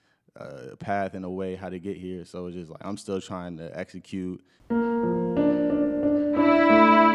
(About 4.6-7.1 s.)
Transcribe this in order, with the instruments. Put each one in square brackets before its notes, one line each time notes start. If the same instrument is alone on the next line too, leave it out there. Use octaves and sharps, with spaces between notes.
[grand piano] A#3
F3
D4
D4
D4
[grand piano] D4 [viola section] E4
[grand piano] A3